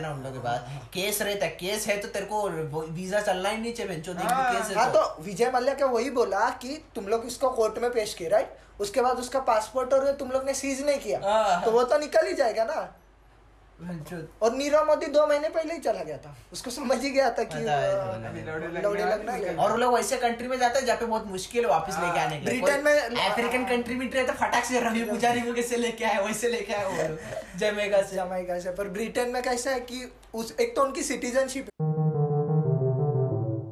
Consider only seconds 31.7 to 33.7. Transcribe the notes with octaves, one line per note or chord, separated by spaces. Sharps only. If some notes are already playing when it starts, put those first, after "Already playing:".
D#3
D#3
D3
D3
D#3
C3
C3
D3
C3
A2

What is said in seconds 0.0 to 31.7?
ना उन लोगों के पास। केस रहता है केस है तो तेरे को वीज़ा चलना ही नहीं चाहिए देख हाँ, केस हाँ है तो। तो विजय मल्ल्या का वही बोला कि तुम लोग इसको कोर्ट में पेश किए राइट उसके बाद उसका पासपोर्ट और तुम लोग ने सीज नहीं किया। हाँ। तो वो तो निकल ही जाएगा ना। और नीरव मोदी दो महीने पहले ही चला गया था। उसको समझ ही गया था कि है, लौड़े लगने है। और वो लोग ऐसे कंट्री में जाते हैं जहाँ पे बहुत मुश्किल है वापस लेके आने के ब्रिटेन में- अफ्रीकन कंट्री में रहते फटाक से रवि पुजारी को कैसे लेके आए वैसे लेके आए जमेगा से। जमाइका से। पर ब्रिटेन में कैसा है कि उस एक तो उनकी सिटीजनशिप